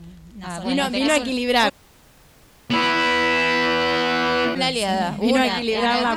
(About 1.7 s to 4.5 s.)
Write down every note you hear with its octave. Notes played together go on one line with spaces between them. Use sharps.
B3 E4